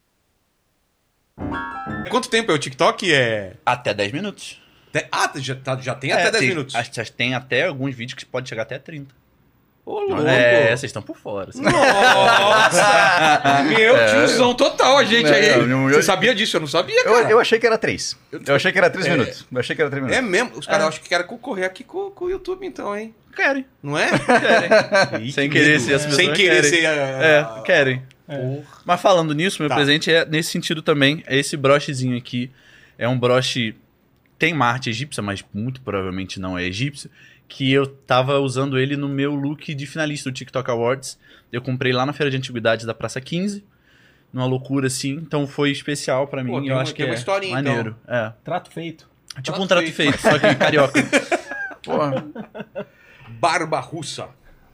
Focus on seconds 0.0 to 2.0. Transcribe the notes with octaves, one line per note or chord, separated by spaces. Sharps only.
D#1 G#1 D4
A#5 C#6 E6 F6 G6 G#6
G5 E6
D2 G#2 A6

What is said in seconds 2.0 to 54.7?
Quanto tempo é o TikTok? É. Até 10 minutos. Ah, já, tá- já tem É, até 10 tem- minutos. Acho que tem até alguns vídeos que pode chegar até 30. Ô, louco. É, vocês estão por fora. Nossa! Meu tiozão total a gente É, aí. eu- eu- Você sabia disso? Eu não sabia, Eu, cara. eu achei que era três. Eu achei que era três minutos. Eu achei que era três É minutos. mesmo? Os caras acham que querem concorrer aqui com, com o YouTube, então, hein? Querem. Não é? Ih, Sem que querer ser as pessoas Sem querer querem. ser. É, a- querem. Mas falando nisso, meu Tá. presente é nesse sentido também. É esse brochezinho aqui. É um broche. Tem uma arte egípcia, mas muito provavelmente não é egípcio. Que eu tava usando ele no meu look de finalista do TikTok Awards. Eu comprei lá na Feira de Antiguidades da Praça 15. Numa loucura assim. Então foi especial pra mim. Pô, tem eu uma- acho que uma é historinha, então. maneiro. É. Trato feito. Tipo Trato um trato feito. feito, só que carioca. Porra. Barba russa.